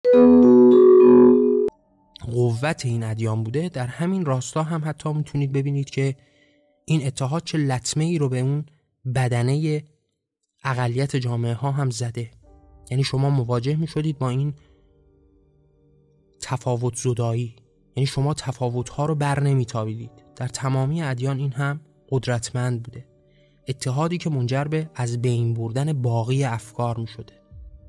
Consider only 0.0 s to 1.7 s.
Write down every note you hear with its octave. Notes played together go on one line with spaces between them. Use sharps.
B4
B3 G#4
F#4
F#4 G#4
B3